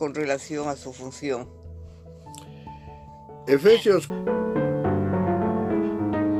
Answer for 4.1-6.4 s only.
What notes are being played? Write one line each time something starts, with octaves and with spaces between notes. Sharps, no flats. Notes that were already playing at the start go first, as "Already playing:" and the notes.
Already playing: F#3 A4
A3 B4
D3 C5
G2 F#4
F#3
F4
A3
G#3 E4
G#2
D#4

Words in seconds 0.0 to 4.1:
con relación a su función. Efesios